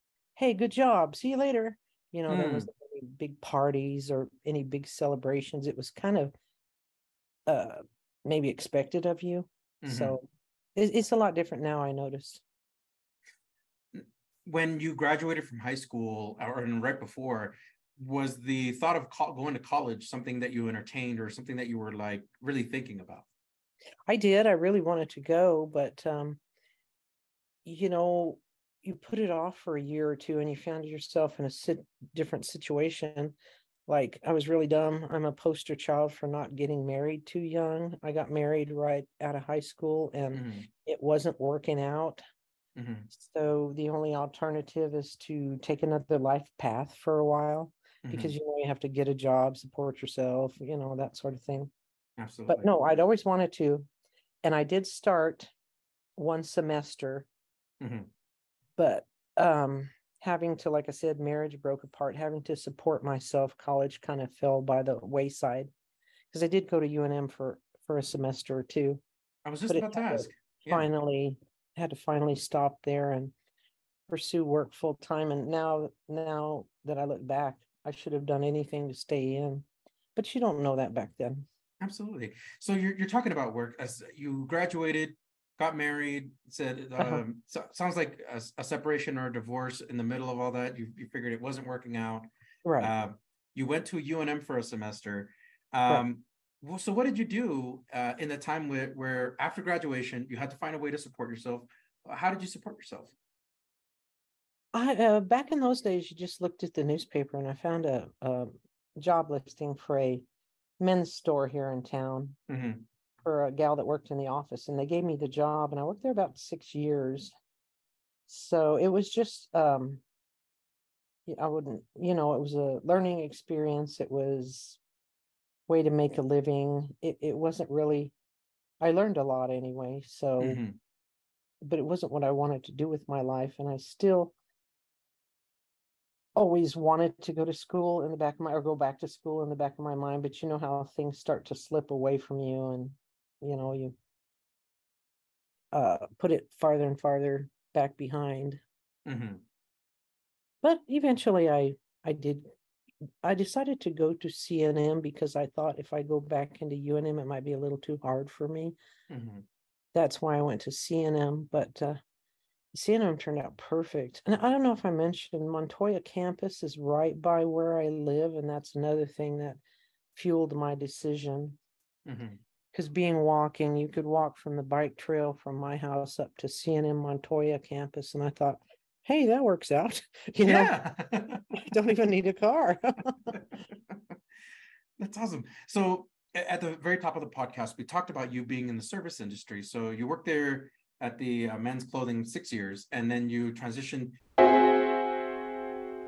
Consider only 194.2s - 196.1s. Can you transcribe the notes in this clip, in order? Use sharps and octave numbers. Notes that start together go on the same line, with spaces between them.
C4 F#4 G#4 C5 E5 G#5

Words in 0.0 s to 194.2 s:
"Hey, good job, see you later." You know, there was any big parties or any big celebrations. It was kind of uh maybe expected of you. Mhm. So it, it's a lot different now. I noticed. when you graduated from high school or and right before was the thought of co- going to college something that you entertained or something that you were like really thinking about I did. I really wanted to go, but um, you know, you put it off for a year or two, and you found yourself in a sit- different situation. Like I was really dumb. I'm a poster child for not getting married too young. I got married right out of high school, and Mhm, it wasn't working out. mhm, So the only alternative is to take another life path for a while because mhm. you know you have to get a job, support yourself, you know that sort of thing absolutely but no, I'd always wanted to. And I did start one semester, Mhm, but um having to, like I said, marriage broke apart, having to support myself, college kind of fell by the wayside. Because I did go to UNM for for a semester or two. i was just about to ask Yeah. Finally had to finally stop there and pursue work full time. And now now that I look back, I should have done anything to stay in. But you don't know that back then. absolutely so you're, you're talking about work as you graduated got married said Uh-huh. um, so, sounds like a, a separation or a divorce in the middle of all that you, you figured it wasn't working out Right. Um, you went to UNM for a semester. Um, well, so what did you do uh, in the time where, where after graduation you had to find a way to support yourself? How did you support yourself? I uh, back in those days, you just looked at the newspaper and I found a, a job listing for a men's store here in town. Mhm. For a gal that worked in the office, and they gave me the job, and I worked there about six years. So it was just, um, I wouldn't, you know, it was a learning experience. It was way to make a living. It it wasn't really. I learned a lot anyway. So, Mhm. but it wasn't what I wanted to do with my life, and I still always wanted to go to school in the back of my or go back to school in the back of my mind but you know how things start to slip away from you and you know you uh put it farther and farther back behind Mhm. but eventually i i did i decided to go to cnm because i thought if i go back into unm it might be a little too hard for me Mhm. that's why i went to cnm but uh cnm turned out perfect and i don't know if i mentioned montoya campus is right by where i live and that's another thing that fueled my decision Mhm. Because being walking you could walk from the bike trail from my house up to cnm montoya campus and i thought hey that works out you know Yeah. I don't even need a car That's awesome. So at the very top of the podcast, we talked about you being in the service industry. So you worked there at the uh, men's clothing six years, and then you transitioned.